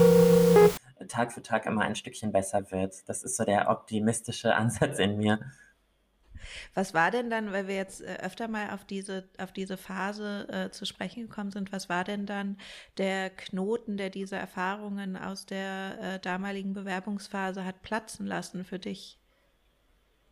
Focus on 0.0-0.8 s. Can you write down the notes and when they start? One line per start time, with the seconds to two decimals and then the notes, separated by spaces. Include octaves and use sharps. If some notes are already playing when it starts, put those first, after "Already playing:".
Already playing: F3 A#4 B4
0.56 G#4